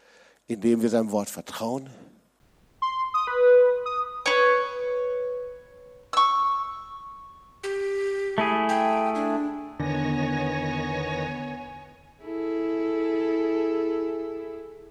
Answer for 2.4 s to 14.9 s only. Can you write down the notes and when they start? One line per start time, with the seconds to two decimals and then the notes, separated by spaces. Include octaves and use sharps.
2.82 C6
3.14 D#6
3.27 B4
3.86 D#6
4.26 B4 C#5
6.13 C#6 E6
7.63 G4
8.38 A3 E4 G#4
8.69 G5
9.15 D4
9.80 E2 D3 D#3 B3 C#5 G#5 A#6
12.22 E4 G#4 A4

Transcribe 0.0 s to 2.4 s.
Indem wir seinem Wort vertrauen,